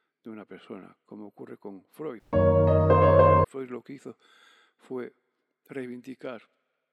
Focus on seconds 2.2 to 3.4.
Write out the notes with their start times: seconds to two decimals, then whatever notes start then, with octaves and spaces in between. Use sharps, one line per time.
2.33 F#2 D#3 A#3 C#5
2.67 D#5
2.90 C5
3.02 C#5
3.19 C5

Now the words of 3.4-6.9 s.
Freud lo que hizo fue reivindicar